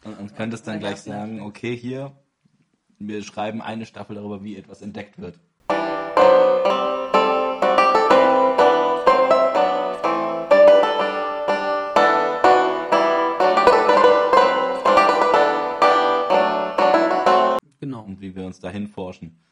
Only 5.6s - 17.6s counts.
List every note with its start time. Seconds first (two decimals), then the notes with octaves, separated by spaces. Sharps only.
5.70 E3 G3 D4
6.17 F#3 B3 D4 C5
6.65 G3 C4
7.14 G3 C4 A4
7.62 G3 C4 F#4
7.78 G4
7.95 A4
8.10 E3 G3 C4 B4
8.58 E3 B3 D4 B4
9.06 F#3 C4 C5
9.31 E5
9.55 F#3 B3 D4
10.04 E3 A3 C4
10.51 G3 D4 D5
10.68 B4
10.83 A4
10.99 G3 D4
11.48 G3 D4
11.96 E3 B3 D4 A4
12.44 E3 B3 D4 F#4
12.92 E3 G3 B3 E4
13.40 F#3 A3 D4 F#4
13.57 G4
13.67 B4
13.73 A4
13.89 D4 B4
13.93 G3 C5
14.04 B4
14.33 C5
14.37 F#3 C4 B4
14.85 E3 G3 D4 C5
14.97 G4
15.09 B4
15.21 B4
15.34 E3 B3 D4 A4
15.82 E3 B3 D4 G4
16.30 F#3 A3 D4
16.78 F#3 B3 D4 F#4
16.94 E4
17.11 F#4
17.26 F#3 A3 C4 F#4